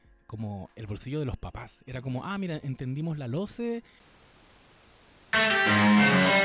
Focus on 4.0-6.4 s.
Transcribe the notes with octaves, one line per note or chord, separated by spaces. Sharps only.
A3
G4
G#2
C#3
F#2
G3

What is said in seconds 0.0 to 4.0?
como el bolsillo de los papás. Era como, ah, mira, entendimos la LOCE,